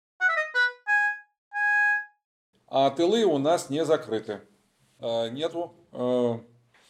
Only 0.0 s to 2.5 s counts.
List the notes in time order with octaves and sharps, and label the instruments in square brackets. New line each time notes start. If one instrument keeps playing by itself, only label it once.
[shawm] F#5
E5
D#5
B4
G#5
G#5